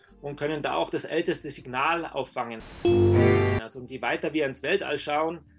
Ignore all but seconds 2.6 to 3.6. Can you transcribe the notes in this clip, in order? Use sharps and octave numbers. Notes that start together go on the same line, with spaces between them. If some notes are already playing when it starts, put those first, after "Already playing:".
G1 F4
B2 A3 G4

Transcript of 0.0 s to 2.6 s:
und können da auch das älteste Signal auffangen.